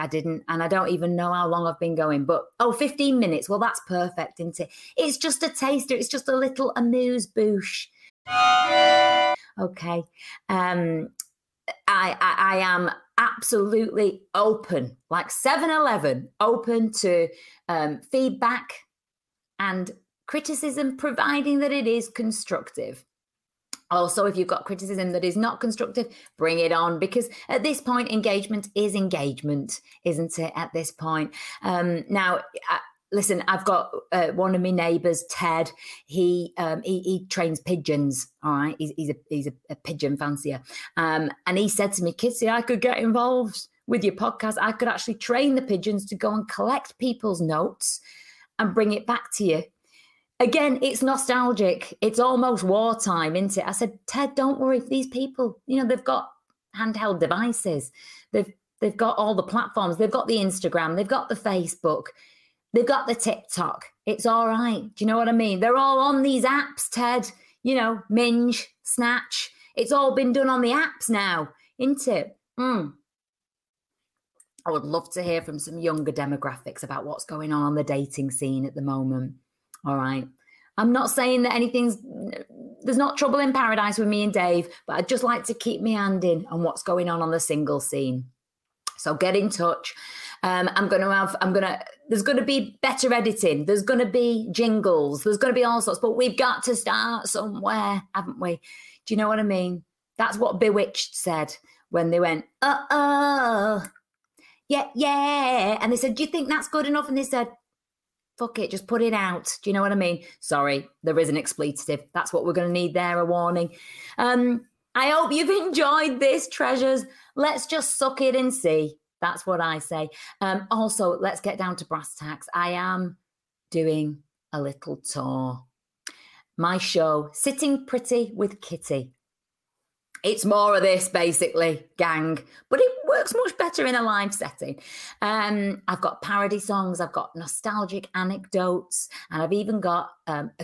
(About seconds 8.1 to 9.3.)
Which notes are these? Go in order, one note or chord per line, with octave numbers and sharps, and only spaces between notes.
F#5 G#5 C6 D#6 F6
E4 D5 F5 F#5 B5 D6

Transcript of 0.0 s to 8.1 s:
I didn't. And I don't even know how long I've been going. But oh, 15 minutes. Well, that's perfect, isn't it? It's just a taster. It's just a little amuse bouche.